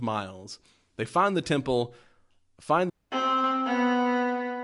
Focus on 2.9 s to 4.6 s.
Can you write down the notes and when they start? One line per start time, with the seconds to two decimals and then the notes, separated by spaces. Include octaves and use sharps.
3.11 C4
3.66 B3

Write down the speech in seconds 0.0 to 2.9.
miles. They find the temple, find